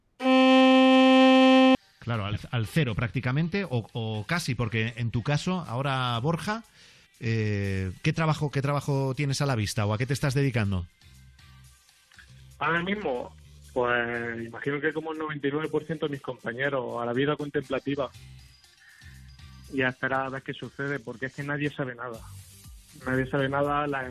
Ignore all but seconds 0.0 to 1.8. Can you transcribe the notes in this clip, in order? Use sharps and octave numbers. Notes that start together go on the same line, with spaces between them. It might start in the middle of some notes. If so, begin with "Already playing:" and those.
C4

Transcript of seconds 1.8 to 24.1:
claro, al, al cero prácticamente, o, o casi, porque en tu caso, ahora, Borja, eh, ¿qué, trabajo, ¿qué trabajo tienes a la vista o a qué te estás dedicando? Ahora mismo, pues imagino que como el 99% de mis compañeros, a la vida contemplativa y a esperar a ver qué sucede, porque es que nadie sabe nada. Nadie sabe nada, las